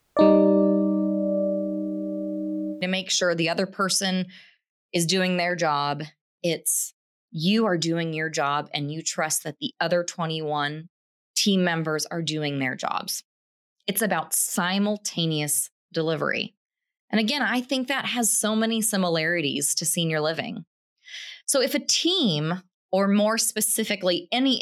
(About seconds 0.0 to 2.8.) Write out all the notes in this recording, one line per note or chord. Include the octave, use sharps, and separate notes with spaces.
G3 D#4 D5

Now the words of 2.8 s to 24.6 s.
to make sure the other person is doing their job. It's you are doing your job and you trust that the other 21 team members are doing their jobs. It's about simultaneous delivery. And again, I think that has so many similarities to senior living. So if a team or more specifically, any